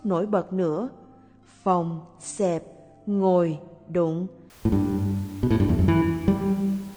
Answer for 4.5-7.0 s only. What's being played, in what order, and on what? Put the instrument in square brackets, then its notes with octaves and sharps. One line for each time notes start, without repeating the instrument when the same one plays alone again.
[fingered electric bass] A2
G2
B2
A2
G2
E2
F#2
E3
G3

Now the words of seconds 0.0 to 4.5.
nổi bật nữa. Phòng, xẹp, ngồi, đụng,